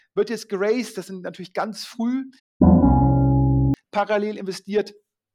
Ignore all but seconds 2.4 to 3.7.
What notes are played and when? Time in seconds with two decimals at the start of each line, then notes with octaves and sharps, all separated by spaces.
2.61 E2 F3 G3 B3
2.82 C2 C#4